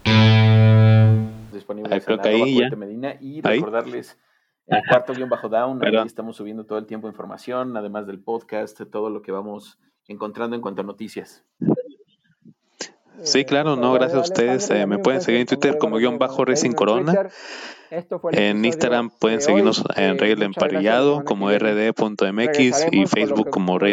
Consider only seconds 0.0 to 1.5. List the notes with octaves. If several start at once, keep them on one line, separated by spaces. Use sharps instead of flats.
A2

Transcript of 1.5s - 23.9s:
disponibles en ahí, Medina y recordarles el cuarto guion bajo down, ahí estamos subiendo todo el tiempo información, además del podcast, todo lo que vamos encontrando en cuanto a noticias. Sí, claro, no, gracias a ustedes. Eh, me pueden seguir en Twitter como guion bajo Racing Corona. En Instagram pueden seguirnos en Rey del Emparrillado como rd.mx y Facebook como Rey